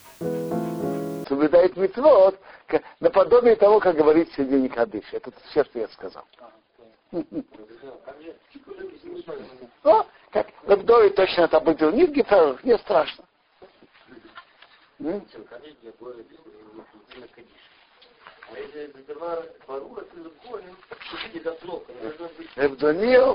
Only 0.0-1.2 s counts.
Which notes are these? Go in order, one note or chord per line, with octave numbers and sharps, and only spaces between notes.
E3 G#3 B3
E3 A3 C4 F4
E3 G#3 C#4 F4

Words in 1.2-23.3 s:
соблюдает митцвот, наподобие того, как говорит Сидень Кадыш. Это все, что я сказал. О, как Вдове точно это было. Нет гитаров, не страшно. Евдонию